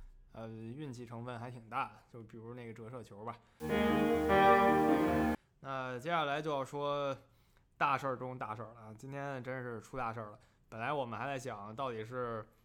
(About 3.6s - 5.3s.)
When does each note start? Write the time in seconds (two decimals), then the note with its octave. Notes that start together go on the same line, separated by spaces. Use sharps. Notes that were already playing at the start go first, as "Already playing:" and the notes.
Already playing: D#2
3.69 G#3 A#3
3.90 D#3
4.09 D#2
4.29 D#2 G3
4.48 A#3
4.68 D#3
4.88 F3 D#4
5.08 D#2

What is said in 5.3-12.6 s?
那接下来就要说大事儿中大事儿了。今天真是出大事儿了。本来我们还在想到底是